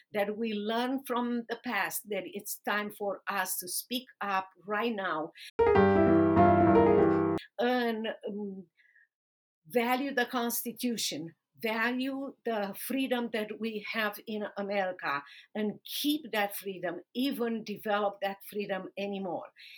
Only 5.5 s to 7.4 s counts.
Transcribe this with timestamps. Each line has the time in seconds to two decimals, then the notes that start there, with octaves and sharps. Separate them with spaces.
5.59 A#4
5.67 G#4
5.75 G2 G4
5.95 E4
6.07 E3
6.36 G2 F4
6.44 E4
6.60 E4
6.67 G2
6.75 A#4
6.86 G#4
6.98 E3 G4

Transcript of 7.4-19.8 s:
and um, value the Constitution, value the freedom that we have in America, and keep that freedom, even develop that freedom anymore